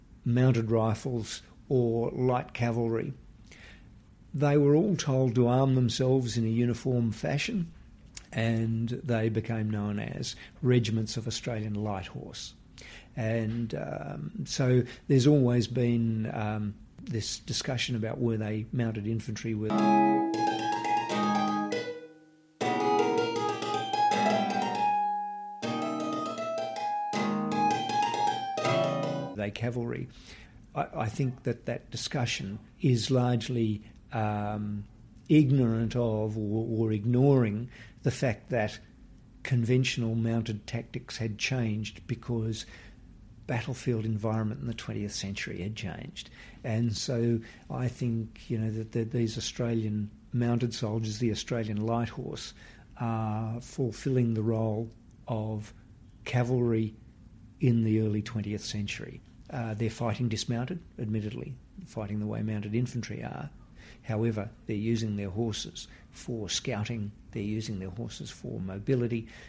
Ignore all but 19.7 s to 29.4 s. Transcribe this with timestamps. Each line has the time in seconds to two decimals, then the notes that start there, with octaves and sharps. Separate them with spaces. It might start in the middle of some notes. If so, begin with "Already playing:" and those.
Already playing: C#3 G#3 B3 E4
19.78 G#5
20.34 G#5
20.47 G5
20.59 G#5
20.72 A#5
20.84 G#5
20.97 A#5
21.09 D#3 G#3 D#4 A#5
21.23 G#5
21.35 G5
21.47 G#5
21.72 B4
22.61 D#2 C#3 E3 G#3 B3 G4
22.80 G#4
22.99 A#4
23.17 A#4
23.36 G#4
23.48 G4
23.62 G#4
23.74 G5
23.93 G#5
24.11 G#2 G3 B3 G#5
24.26 E5
24.30 G5
24.50 G5
24.62 A#5
24.75 G#5
25.62 C#3 G3 A#3 D#4 G5
25.82 E5
26.00 D#5
26.13 D#5
26.26 E5
26.38 E5
26.58 G5
26.76 G#5
27.13 D#2 D#3 G#3
27.52 G#5
27.70 G5
27.89 G#5
28.02 A#5
28.14 G#5
28.27 G5
28.57 D#5
28.64 E2 C#3 G3 E5
28.84 D#5
29.03 B4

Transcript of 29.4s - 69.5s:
they cavalry. I, I think that that discussion is largely um, ignorant of or, or ignoring the fact that conventional mounted tactics had changed because battlefield environment in the 20th century had changed. And so I think, you know, that, that these Australian mounted soldiers, the Australian light horse, are fulfilling the role of cavalry in the early 20th century. Uh, they're fighting dismounted, admittedly, fighting the way mounted infantry are. However, they're using their horses for scouting, they're using their horses for mobility,